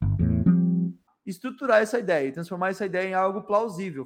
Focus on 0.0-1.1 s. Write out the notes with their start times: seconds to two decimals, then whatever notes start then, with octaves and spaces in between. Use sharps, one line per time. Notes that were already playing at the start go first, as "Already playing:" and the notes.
0.02 G1
0.19 E2 A2
0.46 F3 G3 C4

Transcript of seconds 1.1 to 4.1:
estruturar essa ideia e transformar essa ideia em algo plausível.